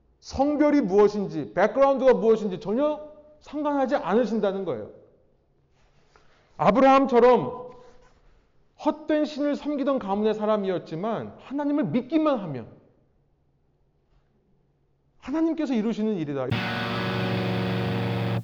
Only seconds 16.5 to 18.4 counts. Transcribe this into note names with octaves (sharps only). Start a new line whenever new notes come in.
A#2 F#3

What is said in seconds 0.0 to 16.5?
성별이 무엇인지, 백그라운드가 무엇인지 전혀 상관하지 않으신다는 거예요. 아브라함처럼 헛된 신을 섬기던 가문의 사람이었지만 하나님을 믿기만 하면 하나님께서 이루시는 일이다.